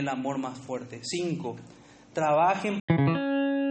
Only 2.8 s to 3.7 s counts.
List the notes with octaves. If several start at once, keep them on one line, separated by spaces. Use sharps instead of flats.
E3
C#3
E3
C#4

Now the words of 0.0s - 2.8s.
el amor más fuerte. 5. Trabajen